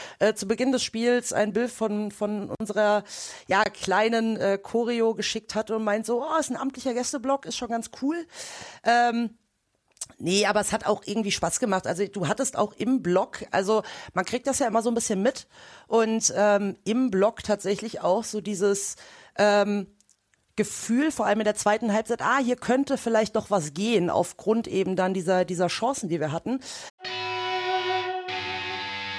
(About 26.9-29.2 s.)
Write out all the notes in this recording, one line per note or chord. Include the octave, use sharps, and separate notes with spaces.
F#4 D#5 B5
D4 B4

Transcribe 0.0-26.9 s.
äh, zu Beginn des Spiels ein Bild von von unserer ja kleinen Choreo geschickt hat und meint so, oh, ist ein amtlicher Gästeblock, ist schon ganz cool. Ähm, Nee, aber es hat auch irgendwie Spaß gemacht. Also du hattest auch im Blog, also man kriegt das ja immer so ein bisschen mit und ähm, im Blog tatsächlich auch so dieses ähm, Gefühl, vor allem in der zweiten Halbzeit, ah, hier könnte vielleicht doch was gehen, aufgrund eben dann dieser, dieser Chancen, die wir hatten.